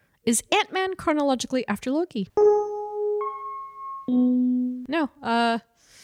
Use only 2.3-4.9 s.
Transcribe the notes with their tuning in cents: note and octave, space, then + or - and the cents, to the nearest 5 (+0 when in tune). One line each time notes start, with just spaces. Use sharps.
G#4 +5
C#6 -40
B3 +20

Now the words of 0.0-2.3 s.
Is Ant-Man chronologically after Loki?